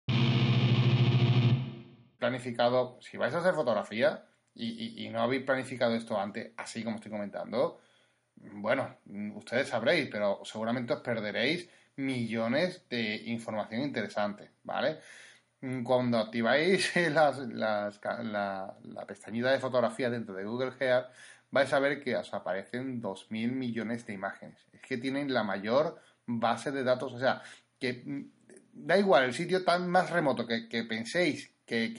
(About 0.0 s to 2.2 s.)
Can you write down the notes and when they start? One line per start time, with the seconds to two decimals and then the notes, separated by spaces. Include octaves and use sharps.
0.09 C2 A#2